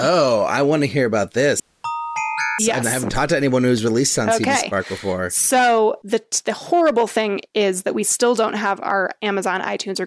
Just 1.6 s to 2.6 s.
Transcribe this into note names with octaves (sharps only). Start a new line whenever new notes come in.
A#5 D#6
A5 C7 D7 D#7
F6 F#6 G#6 A6 C#7 D7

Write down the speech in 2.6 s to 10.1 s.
Yes. And I haven't talked to anyone who's released on CD Spark before. So the the horrible thing is that we still don't have our Amazon, iTunes, or